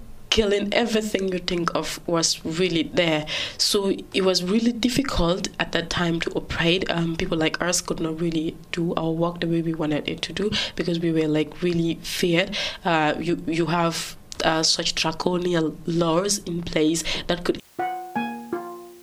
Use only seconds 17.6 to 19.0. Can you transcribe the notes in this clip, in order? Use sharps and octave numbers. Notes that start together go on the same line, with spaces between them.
F4 F#5
A#3 G#5
F4